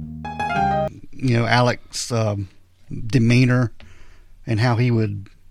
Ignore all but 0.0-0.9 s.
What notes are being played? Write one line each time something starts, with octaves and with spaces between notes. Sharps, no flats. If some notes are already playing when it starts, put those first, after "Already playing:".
Already playing: D#2 D#3 A#3
G#5
G#5
F5
C#2 C#3 G3 G5
D#5